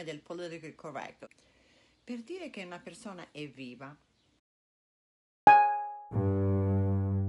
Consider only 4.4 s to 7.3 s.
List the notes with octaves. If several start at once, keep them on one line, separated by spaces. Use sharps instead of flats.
G#5
G2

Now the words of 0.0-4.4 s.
del political correct. Per dire che una persona è viva,